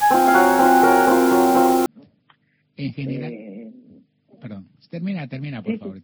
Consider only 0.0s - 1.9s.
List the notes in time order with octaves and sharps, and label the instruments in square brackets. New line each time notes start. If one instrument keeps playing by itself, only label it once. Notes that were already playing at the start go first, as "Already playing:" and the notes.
Already playing: [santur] G#5
C4 F4
F5
F#3 F#5
C4 F4
F#3 A#4
C4 F4
F#3
C4 F4